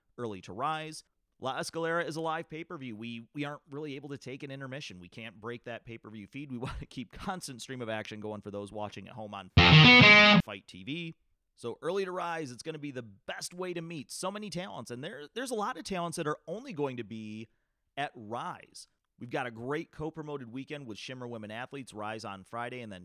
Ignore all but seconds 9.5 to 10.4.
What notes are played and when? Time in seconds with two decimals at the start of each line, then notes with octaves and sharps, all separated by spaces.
9.58 F2
9.72 D#3
9.84 B3
10.02 G#3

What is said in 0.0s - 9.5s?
early to rise. La Escalera is a live pay-per-view. We we aren't really able to take an intermission. We can't break that pay-per-view feed. We want to keep constant stream of action going for those watching at home on